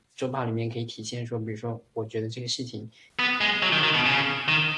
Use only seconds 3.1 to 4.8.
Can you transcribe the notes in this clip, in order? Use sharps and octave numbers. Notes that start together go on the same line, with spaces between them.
B3
G#3
F#3
D#3
D#3
B2
C#3
D#3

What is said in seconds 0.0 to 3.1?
周报里面可以体现说，比如说，我觉得这个事情，